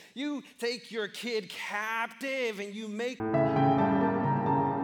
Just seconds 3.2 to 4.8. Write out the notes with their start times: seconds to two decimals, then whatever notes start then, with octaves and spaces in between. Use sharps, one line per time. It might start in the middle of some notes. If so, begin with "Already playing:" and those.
Already playing: A2
3.33 C#3 E5
3.56 C#3 G5
3.78 G3 A5
4.01 A#3 A5
4.23 C#3 A#5
4.46 C#3 A5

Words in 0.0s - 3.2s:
you take your kid captive and you make